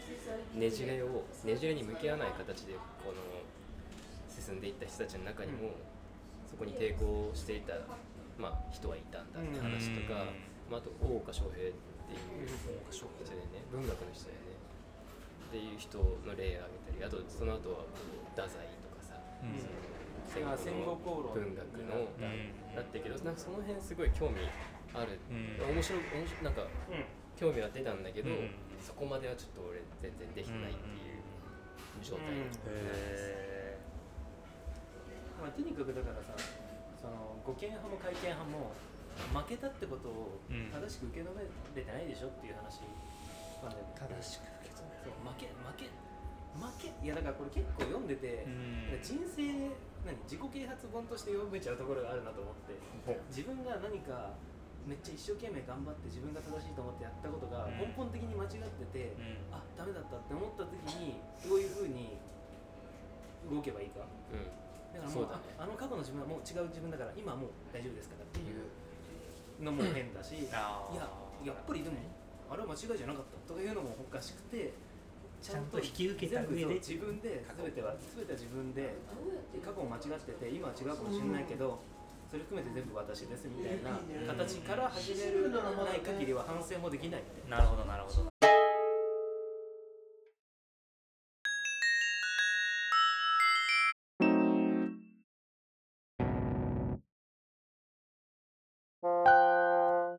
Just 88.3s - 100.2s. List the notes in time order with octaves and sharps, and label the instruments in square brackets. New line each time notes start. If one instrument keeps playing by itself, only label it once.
[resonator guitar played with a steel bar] G#4 A4 D#5 E5 G#5
[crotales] G#6
E7
A#6
F7
F#6
G#6
E6
C7
G7
D7
[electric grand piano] F#3 A3 C4 D#4 E7
[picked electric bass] G#1 C#2 F#2 B2
[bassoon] F3
[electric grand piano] G5 F#6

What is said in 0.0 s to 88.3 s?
ねじれをねじれに向き合わない形でこの進んでいった人たちの中にも、そこに抵抗していた、まあ、人はいたんだって話とか、うんまあ、あと大岡翔平っていう人でね文学の人だよね。っていう人の例を挙げたりあとその後はこう太宰とかさ、うん。そのあ戦後功論文学のうん。だったけどなんかその辺すごい興味ある、うん。面白い面白いなんかうん。興味は出たんだけど、うん。そこまではちょっと俺全然できてないっていう状態、うんへまあ、とにかくだからさその護憲派も改憲派も負けたってことをうん。正しく受け止めれてないでしょっていう話。なんだよね正しく受け止めそう負け負け負け。いやだからこれ結構読んでて、うん。人生何自己啓発本として読めちゃうところがあるなと思って。自分が何かめっちゃ一生懸命頑張って自分が正しいと思ってやったことがうん。根本的に間違ってて、うん。あダメだったって思った時にどういうふうに動けばいいか。うんだからもそううだね。ああの過去の自分はもう違う自分だから今はもう大丈夫ですからっていうのも変だしいあー。ややっぱりでもあれは間違いじゃなかった。とかいうのもおかしくてちゃんと引き受けた上で自分で全ては全ては自分で過去を間違ってて今は違うかもしれないけどそれ含めて全部私ですみたいな形から始めるない限りは反省もできないみたいななるほどなるほど。